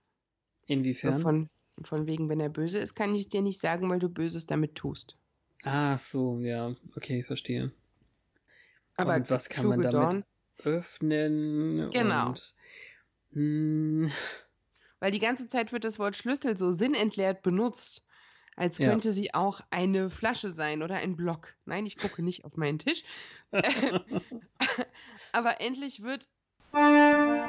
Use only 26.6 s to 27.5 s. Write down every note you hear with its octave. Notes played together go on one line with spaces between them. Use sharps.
D4 A5 D6
A#3